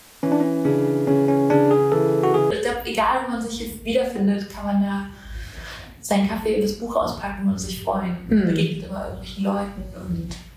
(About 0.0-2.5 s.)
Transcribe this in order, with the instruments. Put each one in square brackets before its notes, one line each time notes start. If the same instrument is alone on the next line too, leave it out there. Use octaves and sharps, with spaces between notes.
[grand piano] E3 [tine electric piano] C#4
[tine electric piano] D4
C#4
[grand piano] C#3 [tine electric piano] D4
[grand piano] C#3 [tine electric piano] C#4
[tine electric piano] C#4
[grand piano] C#3 [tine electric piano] D4
[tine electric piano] G#4
[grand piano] E3 [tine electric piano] A4
[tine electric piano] F#4
[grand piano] C#3 [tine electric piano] G#4